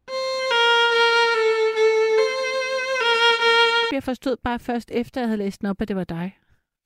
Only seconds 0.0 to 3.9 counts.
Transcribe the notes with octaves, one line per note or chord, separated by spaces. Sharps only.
C5
A#4
A#4
A4
A4
C5
A#4
A#4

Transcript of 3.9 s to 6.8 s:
Jeg forstod bare først efter, jeg havde læst den op, at det var dig.